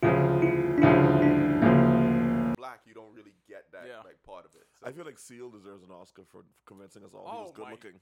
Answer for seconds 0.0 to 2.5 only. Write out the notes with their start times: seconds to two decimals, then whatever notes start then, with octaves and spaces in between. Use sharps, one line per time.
0.03 D2 C#3 F3 F4
0.42 E4
0.78 D4
0.82 D2 C#3 F3 E4
1.22 D4
1.62 D2 C#3 F3 A#3